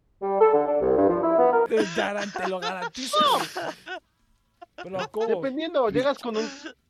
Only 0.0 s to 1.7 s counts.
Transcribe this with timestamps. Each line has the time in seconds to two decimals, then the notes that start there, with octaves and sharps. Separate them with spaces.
0.21 G3
0.40 A4
0.53 D3
0.67 D4
0.81 C2
0.97 G2
1.09 F3
1.23 E4
1.38 B3
1.52 A#4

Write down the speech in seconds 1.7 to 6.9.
Te, lo garantizo. Pero ¿cómo? Dependiendo, llegas con un.